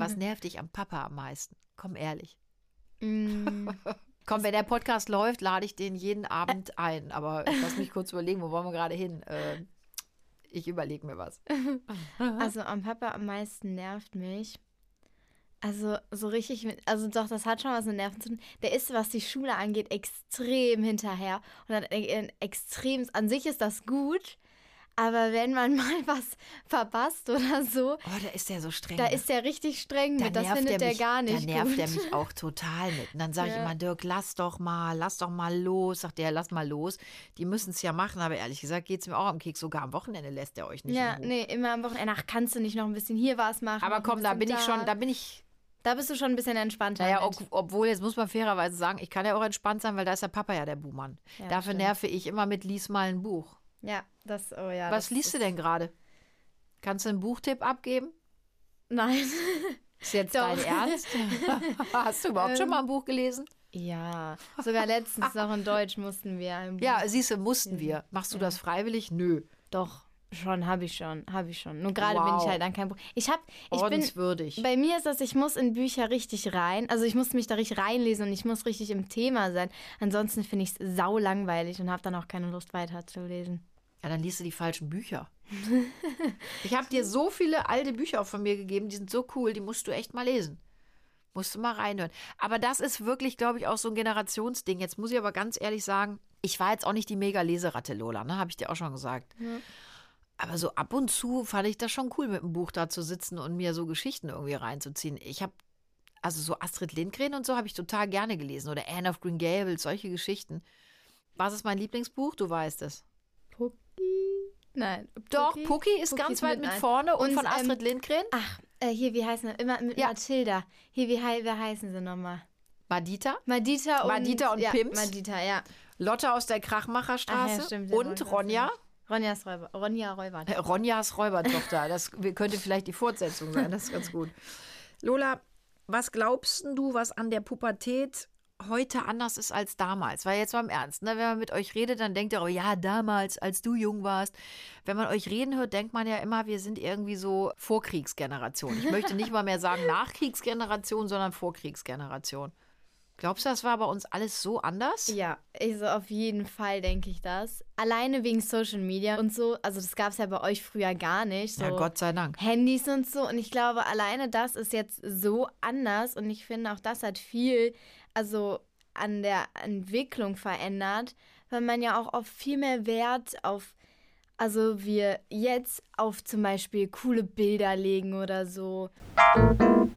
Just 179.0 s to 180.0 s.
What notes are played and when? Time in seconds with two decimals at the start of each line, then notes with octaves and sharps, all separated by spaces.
179.18 E5 F5 G#5 A#5 C6 D6
179.35 A1 A#2 A3 A#4
179.60 G#3 A#3 B3 E4 F4